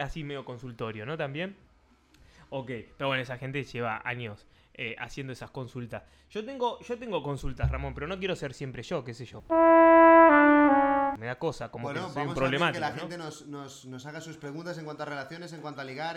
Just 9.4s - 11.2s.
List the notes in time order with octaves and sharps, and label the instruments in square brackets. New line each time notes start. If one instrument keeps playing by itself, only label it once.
[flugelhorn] E4
D4
C#4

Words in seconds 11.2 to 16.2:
me da cosa, como bueno, que soy un a ver que problemático. la ¿no? gente nos, nos- nos haga sus preguntas en cuanto a relaciones, en cuanto a ligar,